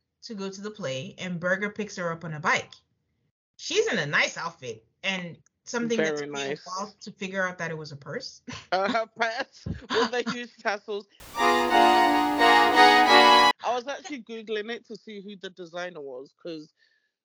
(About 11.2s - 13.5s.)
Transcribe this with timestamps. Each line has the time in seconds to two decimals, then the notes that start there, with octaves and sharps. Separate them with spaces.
11.37 B3 F4 G#4 A#5 D6
11.71 A#3 D4 F4 G#4 F#5 A#5
12.05 D4 G#4
12.39 A#3 F4 G#4 F#5 A#5
12.73 B3 D#4 G#4 F#5 A#5
13.07 A#3 D4 F#4 G#5 B5